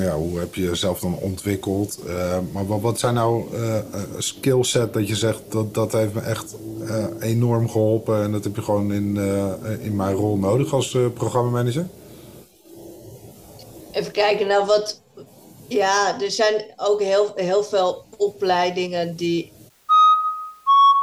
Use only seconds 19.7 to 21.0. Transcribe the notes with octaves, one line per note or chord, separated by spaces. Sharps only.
D#6
C#6